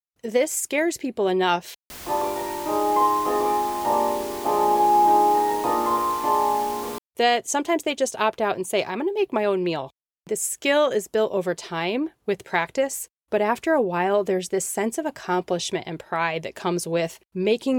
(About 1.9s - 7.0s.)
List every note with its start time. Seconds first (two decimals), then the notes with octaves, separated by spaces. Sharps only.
2.06 G3 D4 F4 D#6
2.21 D6
2.36 A#5
2.66 G#3 D#4
2.96 C6
3.25 G#3 C4 F4 D#6
3.41 D6
3.85 G3 A#3 D4 A#5
4.44 F3 G#3 D4 F4 G5
4.75 G#5
5.05 G#3 D#4
5.34 A#5
5.49 A#5
5.64 A#3 D4 F4 D#6
5.86 C6
5.93 D6
6.23 G#3 D4 F4 C6
6.83 D6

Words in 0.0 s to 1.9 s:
This scares people enough